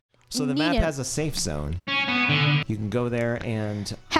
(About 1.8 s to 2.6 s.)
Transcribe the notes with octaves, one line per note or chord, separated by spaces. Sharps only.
C#4
B3
D3